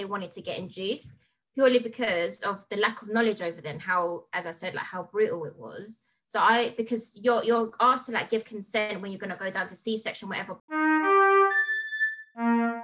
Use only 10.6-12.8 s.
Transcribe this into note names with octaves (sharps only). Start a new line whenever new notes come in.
D#4
G4
A6
A#3